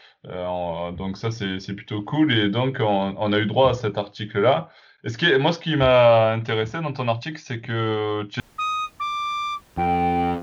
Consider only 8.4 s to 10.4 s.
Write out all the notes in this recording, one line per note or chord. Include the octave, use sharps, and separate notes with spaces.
D#6
D6
F2 G5